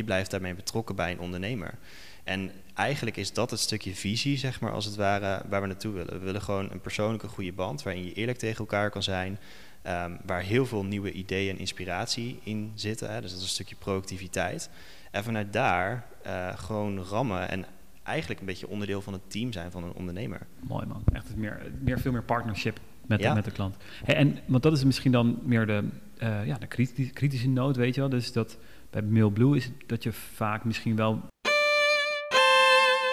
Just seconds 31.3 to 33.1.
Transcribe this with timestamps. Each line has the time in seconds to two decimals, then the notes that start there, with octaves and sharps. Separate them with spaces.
31.45 D5
32.31 C5 A5